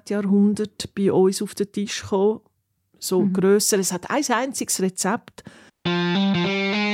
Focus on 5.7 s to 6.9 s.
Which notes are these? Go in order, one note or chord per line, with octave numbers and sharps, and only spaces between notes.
F3
G3
F3
G3
G#3